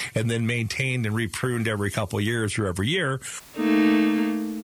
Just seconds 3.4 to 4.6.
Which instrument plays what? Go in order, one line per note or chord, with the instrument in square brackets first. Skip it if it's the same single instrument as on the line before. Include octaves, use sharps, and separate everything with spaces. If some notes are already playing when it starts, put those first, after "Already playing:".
[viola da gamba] A3 A#3 D#4